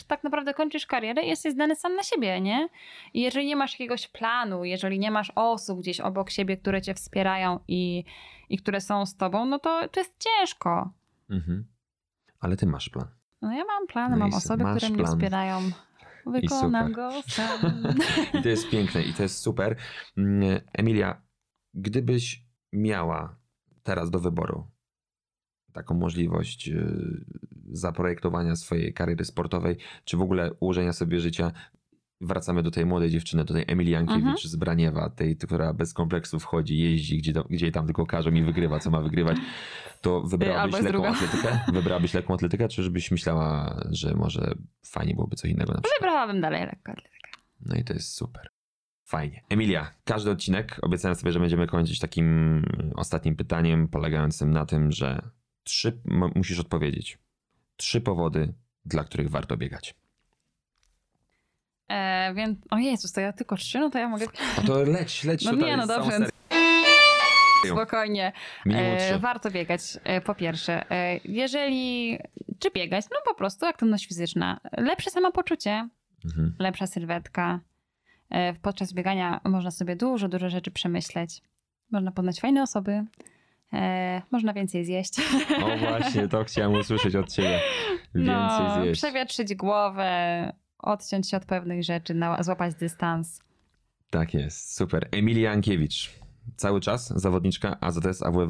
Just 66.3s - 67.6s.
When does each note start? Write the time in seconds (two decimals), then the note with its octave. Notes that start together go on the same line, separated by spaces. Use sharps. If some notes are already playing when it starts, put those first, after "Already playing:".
66.51 E4
66.84 D5
67.21 C#6